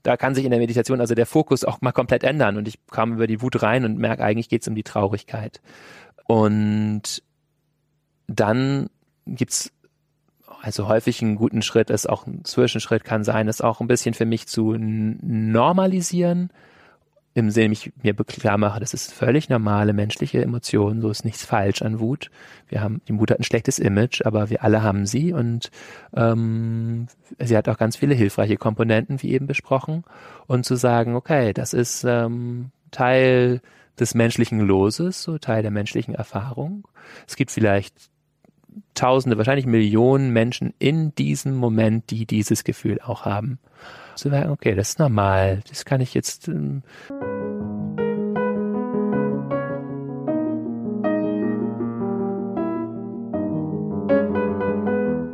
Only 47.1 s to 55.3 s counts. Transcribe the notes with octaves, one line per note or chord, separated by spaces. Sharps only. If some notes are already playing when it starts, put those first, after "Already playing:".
Already playing: C#4
G#2 B4
G#3
G#2
D#3
G#3 A#4
G#3
G#3 B4
G#3
B3
G#3
C#3 B4
C#3
B3 C#4 C#5
C#3
C#3
B3
A#2 D#4 D#5
A#2
A#2
G#3
A#2 D#4 D#5
G#3
A#2
A#2
A#2
G3
G3
A#2
A#2 E4 E5
A#2
G3
A#2
G2 D#4 D#5
D#3
G#3
G2
G#3 C#4 C#5
G2
B4
G2
B4
G#3
B3 B4
E2